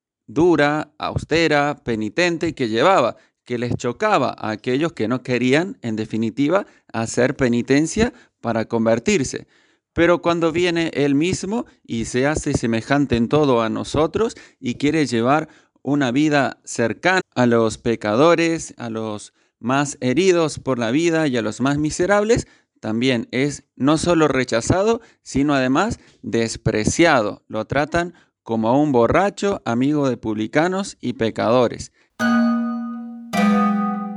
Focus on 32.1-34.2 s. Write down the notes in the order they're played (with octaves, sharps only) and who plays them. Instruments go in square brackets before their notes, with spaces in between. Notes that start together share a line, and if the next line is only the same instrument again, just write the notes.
[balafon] A#3 D#5 [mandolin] B3 F#6
[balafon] F#3 G#3 F5 [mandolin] B3 G4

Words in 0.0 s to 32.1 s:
dura, austera, penitente que llevaba, que les chocaba a aquellos que no querían, en definitiva, hacer penitencia para convertirse. Pero cuando viene Él mismo y se hace semejante en todo a nosotros y quiere llevar una vida cercana a los pecadores, a los más heridos por la vida y a los más miserables, también es no solo rechazado, sino además despreciado. Lo tratan como a un borracho, amigo de publicanos y pecadores,